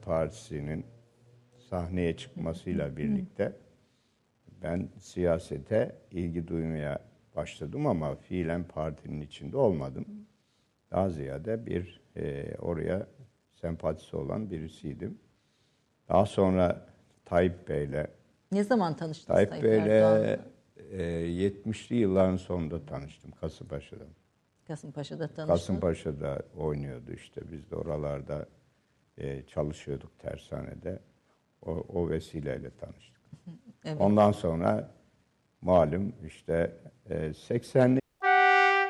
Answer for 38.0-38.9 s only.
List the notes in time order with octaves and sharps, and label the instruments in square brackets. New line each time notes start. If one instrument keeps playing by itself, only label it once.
[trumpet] G4 [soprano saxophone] F#5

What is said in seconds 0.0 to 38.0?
Partisi'nin sahneye çıkmasıyla birlikte ben siyasete ilgi duymaya başladım ama fiilen partinin içinde olmadım. Daha ziyade bir e, oraya sempatisi olan birisiydim. Daha sonra Tayyip Bey'le Ne zaman tanıştınız Tayyip Tayyip Bey'le e, 70'li yılların sonunda tanıştım Kasımpaşa'da. Kasımpaşa'da tanıştınız. Kasımpaşa'da oynuyordu işte. Biz de oralarda e, çalışıyorduk tersanede. O, o vesileyle tanıştık. Evet. Ondan sonra malum işte e, 80'li